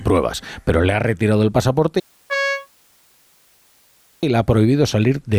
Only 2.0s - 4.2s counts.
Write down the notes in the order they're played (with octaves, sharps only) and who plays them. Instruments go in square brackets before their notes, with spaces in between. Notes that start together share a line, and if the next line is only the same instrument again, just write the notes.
[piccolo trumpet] C#5